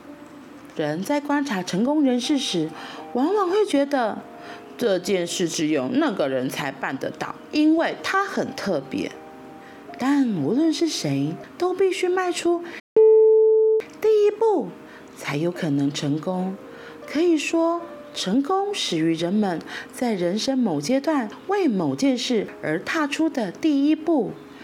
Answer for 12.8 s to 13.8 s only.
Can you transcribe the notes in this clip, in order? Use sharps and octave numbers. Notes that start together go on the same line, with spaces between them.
A4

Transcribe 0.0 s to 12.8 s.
人在观察成功人士时，往往会觉得这件事只有那个人才办得到，因为他很特别。但无论是谁，都必须迈出